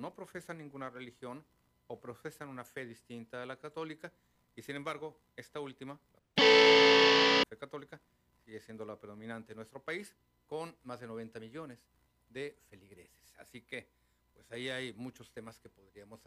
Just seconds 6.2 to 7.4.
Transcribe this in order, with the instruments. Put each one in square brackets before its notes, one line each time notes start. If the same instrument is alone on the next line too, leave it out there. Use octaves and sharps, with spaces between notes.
[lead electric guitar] C#4 B4 [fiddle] A4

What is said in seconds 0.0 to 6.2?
no profesan ninguna religión o profesan una fe distinta a la católica y sin embargo esta última, la